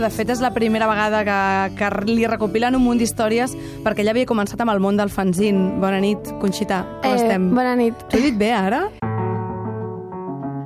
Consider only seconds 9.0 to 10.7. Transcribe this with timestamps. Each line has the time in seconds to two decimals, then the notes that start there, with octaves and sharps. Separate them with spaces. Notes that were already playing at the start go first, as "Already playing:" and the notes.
9.02 A2
9.18 F#3
9.34 F#3
9.49 A2
9.65 A3
9.81 F#3
9.96 F#3
10.12 F#3
10.27 C#3
10.43 C#3